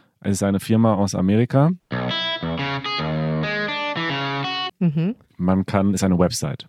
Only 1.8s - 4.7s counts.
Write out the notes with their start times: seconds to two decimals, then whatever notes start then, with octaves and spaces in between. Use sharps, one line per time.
1.92 B1
2.11 E4
2.43 E2
2.59 C#3
2.86 G#4
2.98 D#2
3.43 G#3
3.68 D4
3.97 E3
4.09 C#3
4.44 F#4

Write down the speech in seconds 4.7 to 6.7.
Mhm. Man kann, ist eine Website.